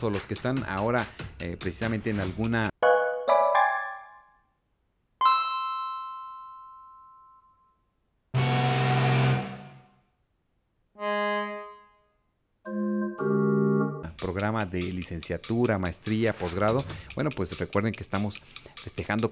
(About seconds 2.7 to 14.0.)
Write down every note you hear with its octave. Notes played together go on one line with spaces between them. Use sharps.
B4 D#5 F5 G#5 C#6 F#6
C#5 D5 E5 G#5 B5 D6
G5 G#5 C6 D6 G#6 A6
C6 E6
C2 F#4
G#3
G#3 F4 C5
D3 G#3 C#4 F#4 G4 A#4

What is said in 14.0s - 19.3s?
programa de licenciatura, maestría, posgrado, bueno, pues recuerden que estamos festejando